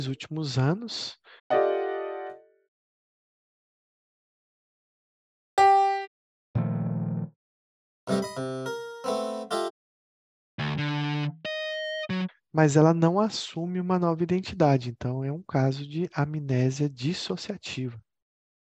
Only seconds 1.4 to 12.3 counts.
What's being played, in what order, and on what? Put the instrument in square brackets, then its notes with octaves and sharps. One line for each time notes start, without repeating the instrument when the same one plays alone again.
[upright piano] F4 G4 A4 D5 D#5 F#5
[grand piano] G4
[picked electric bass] A#2 D#3 F3 A3
[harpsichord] G2 C3 G3 A3 D#5
D#5 B5
C3
A#4
A3 B3 C4
F4 G4 A4 D#5 E5
[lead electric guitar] D2
D3
D#5
F#3